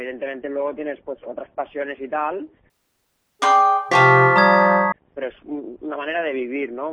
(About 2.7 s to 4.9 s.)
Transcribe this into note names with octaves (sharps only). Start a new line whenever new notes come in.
G#4 D5 G5 C6
C3 F3 G4 C5 F5 A5 C#6 B6
G3 A#5 D#6 G#6